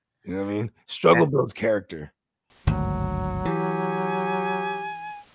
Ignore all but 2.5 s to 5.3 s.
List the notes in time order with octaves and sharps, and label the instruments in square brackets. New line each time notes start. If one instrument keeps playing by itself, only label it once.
[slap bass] G#1 D2 G2 [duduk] F#3
[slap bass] E3 [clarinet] G4 [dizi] G#5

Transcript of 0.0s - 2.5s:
You know what I mean? Struggle builds character.